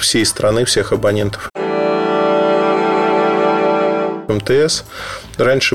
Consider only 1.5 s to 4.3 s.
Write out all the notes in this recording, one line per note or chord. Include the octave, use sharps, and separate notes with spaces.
E3 F#3 G3 A3 D4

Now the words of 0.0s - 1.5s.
всей страны, всех абонентов